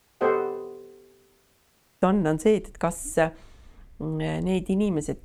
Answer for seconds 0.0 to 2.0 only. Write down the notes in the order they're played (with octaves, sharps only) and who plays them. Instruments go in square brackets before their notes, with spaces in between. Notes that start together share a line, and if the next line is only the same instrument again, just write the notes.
[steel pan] B3 G4 A4 C5 D#5 F#5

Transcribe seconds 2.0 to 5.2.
on, on see, et kas need inimesed,